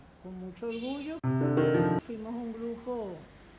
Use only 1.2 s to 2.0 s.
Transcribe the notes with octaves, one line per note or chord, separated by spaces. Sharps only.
C3
D3
D#3
F3